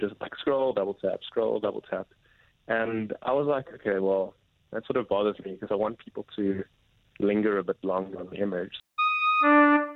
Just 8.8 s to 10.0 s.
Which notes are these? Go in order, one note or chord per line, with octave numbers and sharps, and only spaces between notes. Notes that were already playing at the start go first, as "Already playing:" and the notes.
D#6
D4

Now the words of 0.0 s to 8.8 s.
just like scroll, double tap, scroll, double tap, and I was like, okay, well, that sort of bothers me because I want people to linger a bit longer on the image.